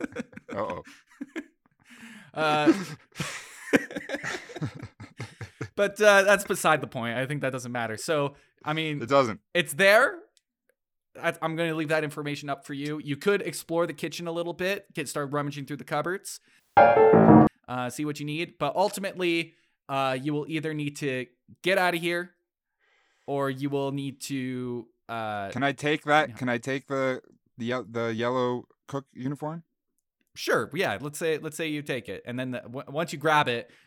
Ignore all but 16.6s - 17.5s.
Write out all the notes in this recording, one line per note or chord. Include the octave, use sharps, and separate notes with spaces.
C#5 D5 F5 G5 G#5
A4
A1
D2 G#2 A#3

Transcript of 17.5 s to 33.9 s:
uh, see what you need. But ultimately, uh, you will either need to get out of here, or you will need to. Uh, Can I take that? Can I take the the the yellow cook uniform? sure, yeah. Let's say let's say you take it, and then the, w- once you grab it,